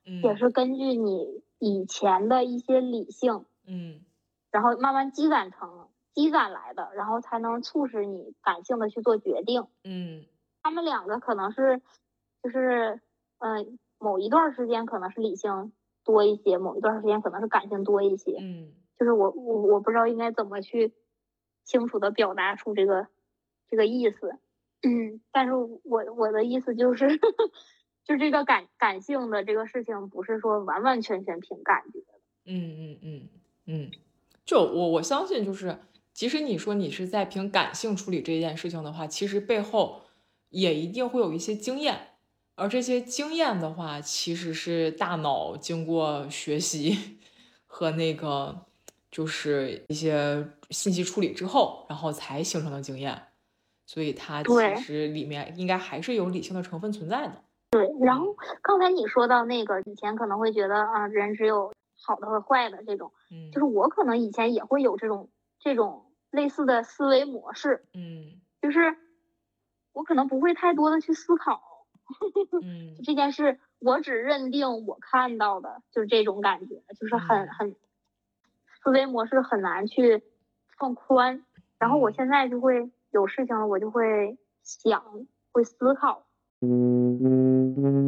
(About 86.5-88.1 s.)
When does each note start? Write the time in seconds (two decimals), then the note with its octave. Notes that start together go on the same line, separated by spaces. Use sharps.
86.62 B2
87.20 C3
87.77 C#3